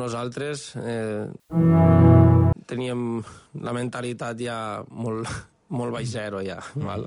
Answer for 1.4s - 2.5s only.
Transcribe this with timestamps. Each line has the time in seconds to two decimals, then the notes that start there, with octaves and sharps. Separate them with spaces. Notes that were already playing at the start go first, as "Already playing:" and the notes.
1.53 F#2 B2 E3